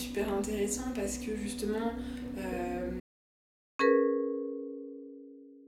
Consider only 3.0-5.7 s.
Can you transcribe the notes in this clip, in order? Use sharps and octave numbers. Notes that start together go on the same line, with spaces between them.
C#4 G#4 A#4 B4